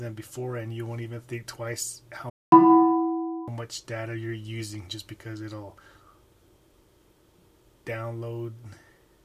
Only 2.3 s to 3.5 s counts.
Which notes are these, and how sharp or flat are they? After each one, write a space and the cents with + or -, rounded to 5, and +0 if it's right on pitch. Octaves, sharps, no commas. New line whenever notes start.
E4 +0 F#5 +0 B5 +20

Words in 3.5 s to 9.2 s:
much data you're using just because it'll download